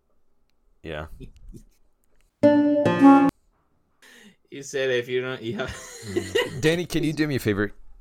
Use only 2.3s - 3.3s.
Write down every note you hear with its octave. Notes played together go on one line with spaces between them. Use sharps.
D4
F3
C#4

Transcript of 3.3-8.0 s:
he said if you don't you have Danny, can you do me a favor?